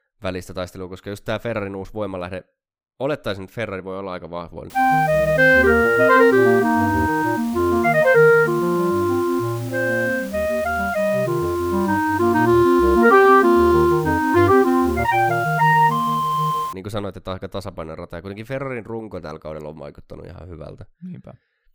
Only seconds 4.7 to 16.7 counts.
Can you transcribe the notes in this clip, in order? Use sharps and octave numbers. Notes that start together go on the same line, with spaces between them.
C4 G5
D#3
C2 D#5
D#3 D#5
C4 C5
D#2
G4
A#3 A#4
A#2
C4 D#5
C5
C4
A#4
A#2 G4
A#3
A#3 D#4
G2
D#2
D#3
A#2
A#3
F2 F4
A#3
D#3 F5
D#5
A#3
C5
D#3 A#4
D#3
A#3 F4
F3
G3
G2
C4
C4
A#2
C4
A#2 C5
A#3
C4
G3
D#2 D#5
D#2
D#2 F5
G3
G3 D#5
C3
D#3 F4
F2
F2
G3
G2 D#4
G2
A#3 F4
A#2 D#4
D#2 F4
C4
C2
A#3
A#4
C4 G4
C4
A#3 F4
D#2
D#3
D#3
F2 D#4
C4
G2 F4
C4 G4
C4 F4
D#2
A#2 F5
A#5
A#2 G5
D#3 F5
D#3
D#3 A#5
D#3
A#3 C6
D#3
D#3
D#3
D#3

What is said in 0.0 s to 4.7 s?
välistä taistelua, koska just tämä Ferrarin uusi voimalähde, olettaisin, että Ferrari voi olla aika vahvoilla.